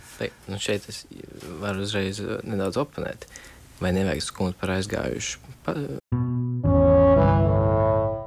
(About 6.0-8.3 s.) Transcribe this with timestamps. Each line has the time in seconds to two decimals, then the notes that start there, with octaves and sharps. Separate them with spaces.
6.12 B2
6.64 G#1 E2 C#4
7.16 G1 C2 E3
7.45 A2